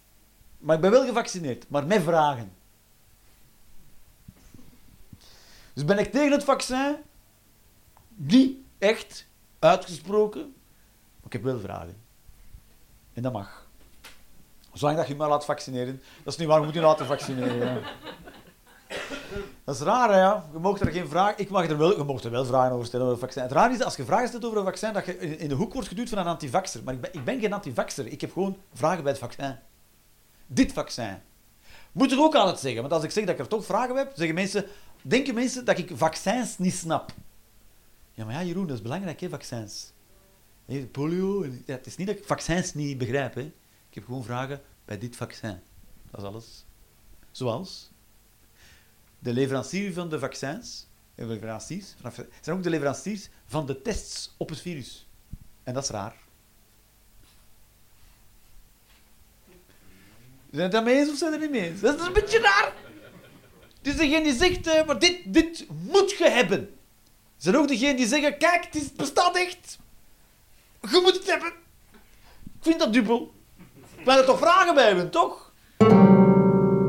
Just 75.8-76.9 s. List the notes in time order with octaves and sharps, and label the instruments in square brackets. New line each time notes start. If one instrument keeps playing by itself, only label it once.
[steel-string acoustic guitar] A3
D2 C3 D#3 F#3 G3